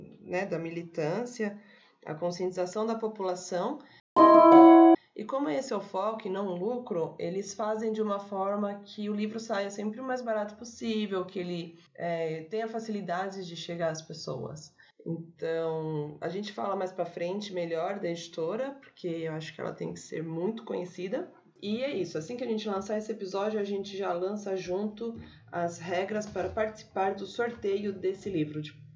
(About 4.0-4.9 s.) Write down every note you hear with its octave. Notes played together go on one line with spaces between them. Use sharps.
E4 D#5 C6
E4
C#5 F#5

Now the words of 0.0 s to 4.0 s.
né, da militância, a conscientização da população.